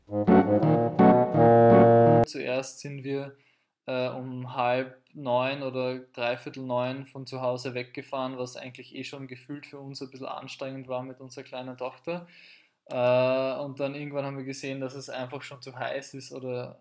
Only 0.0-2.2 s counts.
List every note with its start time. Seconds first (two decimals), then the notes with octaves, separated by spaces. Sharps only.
0.10 G#2
0.27 G2 F#3 A3 C#4 F#4
0.45 G#2
0.58 A2
0.62 A#2 D#3
0.98 B2 F#3 A3 C#4 F#4
1.34 A#2 D#3
1.70 F#3 A3 C#4 F#4
2.06 D#3